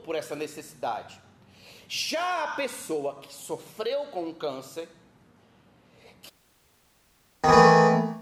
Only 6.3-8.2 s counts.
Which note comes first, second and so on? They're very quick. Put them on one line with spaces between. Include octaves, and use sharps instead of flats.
D#3 E3 A3